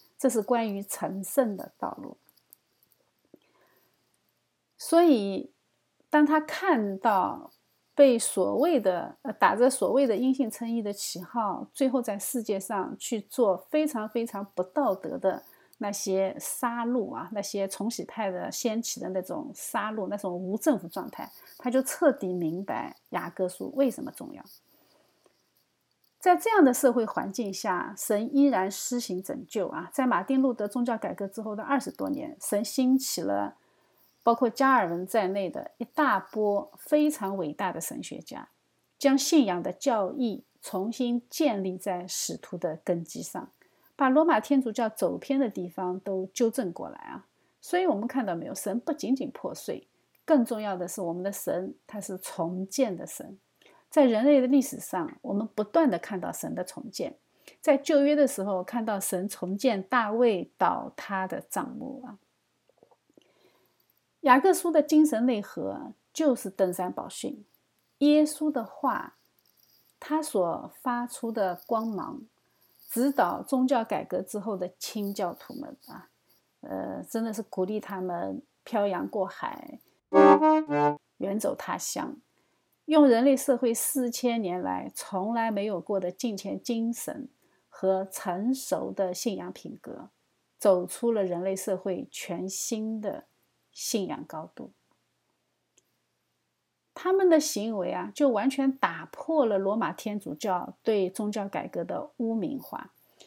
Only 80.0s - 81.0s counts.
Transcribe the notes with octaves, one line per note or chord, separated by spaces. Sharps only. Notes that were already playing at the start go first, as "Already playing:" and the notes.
G3 D4 D#4 G4 C#5
D#4
D3 D4